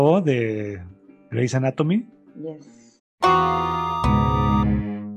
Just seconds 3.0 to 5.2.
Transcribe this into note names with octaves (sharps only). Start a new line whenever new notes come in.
E2 C4 F4 F#4 A#5 D6 D#6
C#2 G#2 B2 B3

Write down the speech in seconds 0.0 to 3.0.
Oh de Grey's Anatomy. Yes.